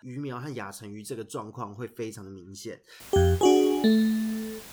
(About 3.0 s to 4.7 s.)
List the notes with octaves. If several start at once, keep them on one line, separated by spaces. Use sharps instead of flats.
F2 G4
D4 F#4 G#4
A3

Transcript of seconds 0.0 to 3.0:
鱼苗和亚成鱼这个状况会非常明显。